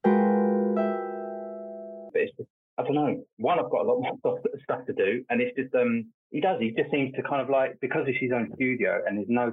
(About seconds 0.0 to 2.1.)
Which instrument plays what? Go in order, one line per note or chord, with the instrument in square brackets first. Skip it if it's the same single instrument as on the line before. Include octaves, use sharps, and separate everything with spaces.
[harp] G#3 F4 F#4 A#4 B4 G5
E5 G5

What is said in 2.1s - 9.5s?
but it's just I don't know. One, I've got a lot more stuff to do, and it's just um, he does. He just seems to kind of like because it's his own studio and there's no